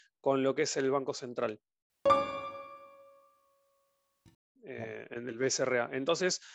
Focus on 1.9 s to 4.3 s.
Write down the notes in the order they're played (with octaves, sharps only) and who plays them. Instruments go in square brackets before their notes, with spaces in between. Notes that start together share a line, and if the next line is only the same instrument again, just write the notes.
[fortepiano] C#5 D6